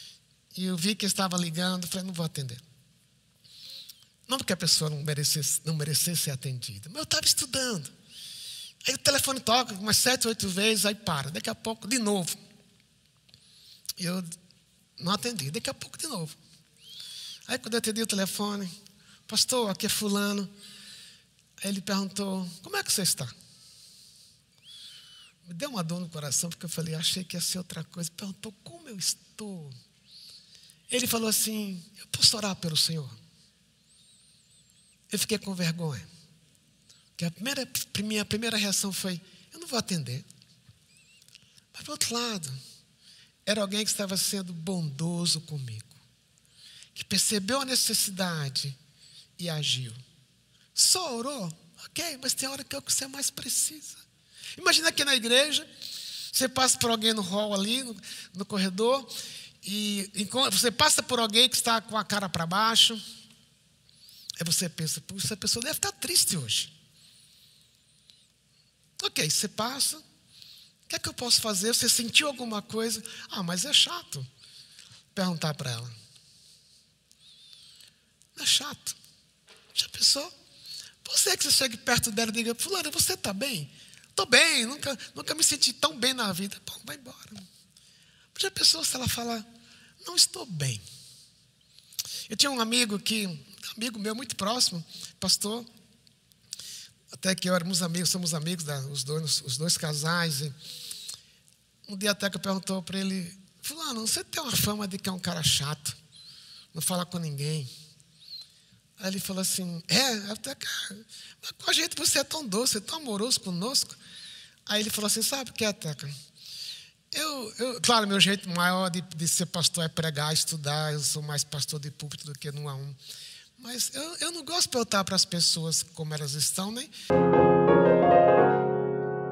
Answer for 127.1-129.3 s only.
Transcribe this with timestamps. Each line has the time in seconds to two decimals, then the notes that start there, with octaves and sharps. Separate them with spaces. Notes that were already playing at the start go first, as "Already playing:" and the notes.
Already playing: F2 C#3 F3 G#4 C5
127.33 F2 C#3 F3 G#4 C5
127.67 F2 C#3 F3 A#4 C#5
127.85 C5 D#5
128.02 F2 C#3 F3 C#5 F5
128.11 C5 D#5
128.28 G#4 C5
128.37 C#3 G#3 F#4 A#4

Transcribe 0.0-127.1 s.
E eu vi que estava ligando, falei, não vou atender. Não porque a pessoa não merecesse, não merecesse ser atendida, mas eu estava estudando. Aí o telefone toca umas sete, oito vezes, aí para. Daqui a pouco, de novo. E eu não atendi. Daqui a pouco, de novo. Aí quando eu atendi o telefone, pastor, aqui é fulano. Aí ele perguntou, como é que você está? Me deu uma dor no coração, porque eu falei, achei que ia ser outra coisa. Perguntou, como eu estou? Ele falou assim, eu posso orar pelo Senhor? Eu fiquei com vergonha. Porque a primeira, minha primeira reação foi: eu não vou atender. Mas, por outro lado, era alguém que estava sendo bondoso comigo, que percebeu a necessidade e agiu. Só orou? Ok, mas tem hora que é o que você mais precisa. Imagina aqui na igreja, você passa por alguém no hall ali, no, no corredor, e você passa por alguém que está com a cara para baixo, Aí você pensa, essa pessoa deve estar triste hoje. Ok, você passa. O que é que eu posso fazer? Você sentiu alguma coisa? Ah, mas é chato. Perguntar para ela. Não é chato. Já pensou? Você que você chega perto dela e diga, fulano, você está bem? Estou bem, nunca, nunca me senti tão bem na vida. Bom, vai embora. Já pensou se ela falar, não estou bem? Eu tinha um amigo que amigo meu muito próximo, pastor. Até que éramos amigos, somos amigos, da, os, dois, os dois casais. E um dia até que eu perguntou para ele, fulano, você tem uma fama de que é um cara chato, não fala com ninguém. Aí ele falou assim, é, até que, mas com a gente você é tão doce, é tão amoroso conosco. Aí ele falou assim, sabe o que é, Teca? Eu, eu, claro, meu jeito maior de, de, ser pastor é pregar, estudar. Eu sou mais pastor de púlpito do que no a um. Mas eu, eu não gosto de perguntar para as pessoas como elas estão, nem,